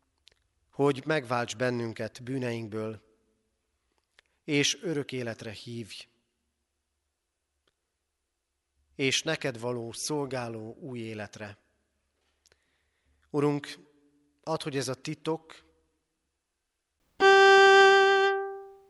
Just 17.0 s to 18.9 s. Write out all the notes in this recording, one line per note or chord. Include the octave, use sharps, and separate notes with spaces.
G4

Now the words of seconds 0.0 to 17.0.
hogy megválts bennünket bűneinkből, és örök életre hívj, és neked való szolgáló új életre. Urunk, add, hogy ez a titok